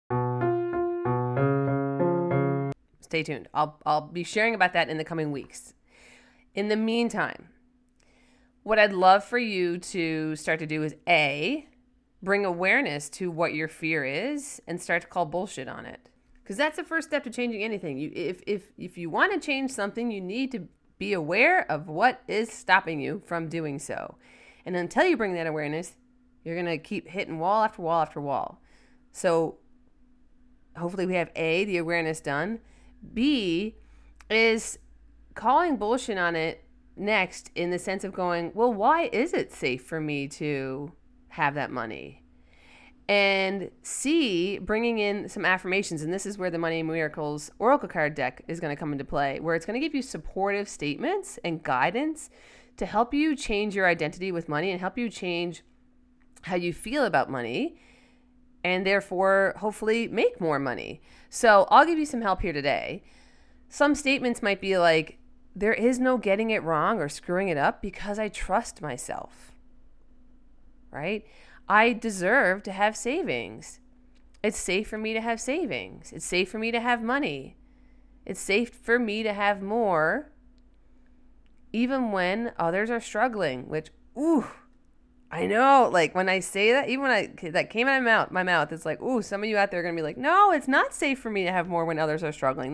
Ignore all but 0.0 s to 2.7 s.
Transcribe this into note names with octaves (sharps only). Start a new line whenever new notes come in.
B2
F4
F4
B2
C#3
C#3
F3
C#3